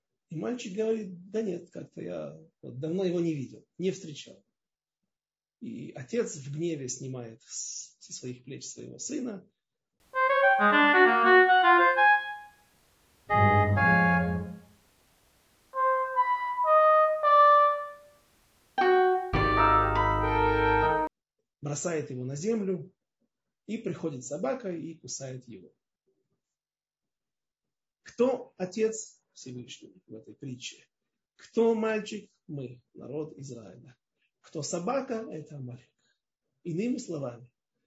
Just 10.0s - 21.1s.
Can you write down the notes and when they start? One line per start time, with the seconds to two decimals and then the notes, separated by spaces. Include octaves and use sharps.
10.15 C5
10.29 C#5
10.43 G5
10.60 G#3
10.72 D4
10.94 F#4
11.06 A#3
11.25 F#4
11.48 F#5
11.63 F4
11.79 C5
11.97 G#5
13.30 G#1 G2 G#4 D#5
13.77 F2 G#2 G#3 C#5 F5 G#5
15.75 C5
16.16 B5
16.66 D#5
17.24 D5
18.78 F#4 G5
19.33 G#1 D#3 G4 D5
19.57 D#4 F5 E6
19.95 B5
20.21 A4 A#4 G5
20.82 D#4